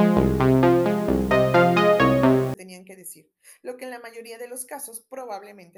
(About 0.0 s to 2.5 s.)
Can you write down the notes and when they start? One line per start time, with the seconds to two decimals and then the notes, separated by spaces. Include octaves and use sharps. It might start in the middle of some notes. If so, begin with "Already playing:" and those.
Already playing: F3 G#3
0.17 C2
0.40 C3
0.63 F3
0.86 G#3
1.08 C2
1.31 C3 D#5
1.54 F3 F5
1.76 G#3 D#5
2.00 C2 C#5
2.23 C3